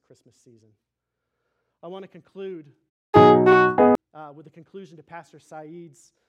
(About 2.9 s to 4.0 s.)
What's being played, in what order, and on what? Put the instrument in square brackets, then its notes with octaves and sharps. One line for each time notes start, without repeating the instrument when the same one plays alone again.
[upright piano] B2 F#3 D#4 [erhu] G#4
[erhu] F#4
[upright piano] B3 G#4 D#5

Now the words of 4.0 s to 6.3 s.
uh, with the conclusion to Pastor Saeed's